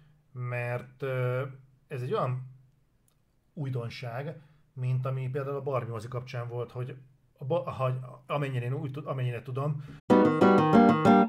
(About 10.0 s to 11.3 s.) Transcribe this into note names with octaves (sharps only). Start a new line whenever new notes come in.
G3 B3 D#4 F#4
D#3
G3 B3 D#4 F#4
D#3
G3 A#3 D4
D#3
G3 A#3 D4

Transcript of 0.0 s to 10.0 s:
mert ö, ez egy olyan újdonság, mint ami például a Barbie mozi kapcsán volt, hogy ha, amennyire, én úgy, amennyire tudom,